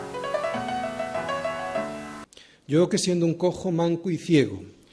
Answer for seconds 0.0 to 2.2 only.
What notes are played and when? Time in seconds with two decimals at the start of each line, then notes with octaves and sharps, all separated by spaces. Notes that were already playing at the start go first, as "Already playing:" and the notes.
Already playing: C#2 C#3 F#3
0.14 B4
0.24 C#5
0.34 D5
0.44 E5
0.54 E2 B2 A3 F#5
0.68 F#5
0.83 E5
0.99 E5
1.14 G#1 F#2 E3 B3 E5
1.29 C#5
1.44 E5
1.59 F#5
1.75 D2 D3 A3 E5